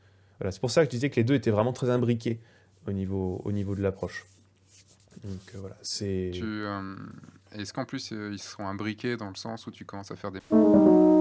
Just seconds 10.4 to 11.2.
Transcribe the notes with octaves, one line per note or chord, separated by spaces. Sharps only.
A3 D#4
G#3
G3
F#3